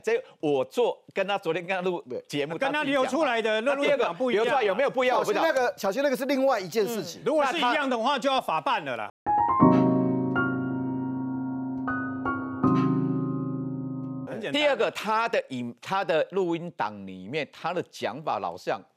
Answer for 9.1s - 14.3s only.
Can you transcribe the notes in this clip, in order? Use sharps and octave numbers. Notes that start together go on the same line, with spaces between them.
G#5
A#5
C6
C3 F#3 A#3 D#4 A#5 C#6
C#6 F6
D#6 F#6
C#6 F6
C3 D#3 F#3 C#4 C6 D#6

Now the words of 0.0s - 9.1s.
这我做跟他昨天跟他录节目，跟他流出来的那第二个不一样，有没有不一样？小心那个，小心那个是另外一件事情。如果是一样的话，就要法办了啦。